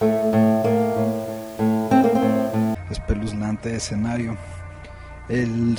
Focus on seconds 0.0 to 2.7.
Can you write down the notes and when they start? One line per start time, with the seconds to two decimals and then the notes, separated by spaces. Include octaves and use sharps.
0.01 A2 A3
0.33 A2
0.64 A2 A#3
0.96 A2
1.28 A2
1.59 A2
1.90 A2 C4
2.04 A#3
2.15 C4
2.22 A2
2.53 A2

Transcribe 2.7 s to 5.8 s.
espeluznante escenario. El